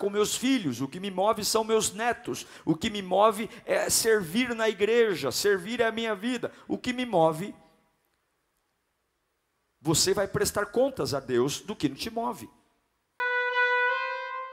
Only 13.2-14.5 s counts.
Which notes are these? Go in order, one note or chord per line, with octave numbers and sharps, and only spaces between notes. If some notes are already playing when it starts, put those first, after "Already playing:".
Already playing: B4
B4
C5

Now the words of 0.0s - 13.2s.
com meus filhos. O que me move são meus netos. O que me move é servir na igreja. Servir é a minha vida. O que me move você vai prestar contas a Deus do que te move.